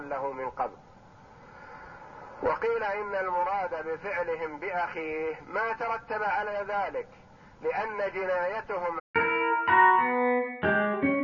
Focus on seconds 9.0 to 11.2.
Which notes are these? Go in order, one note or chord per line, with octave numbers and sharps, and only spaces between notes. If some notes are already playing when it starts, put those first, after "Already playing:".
E4 A#4
F#4 A#5 B5
B3
G#3 G4
C#4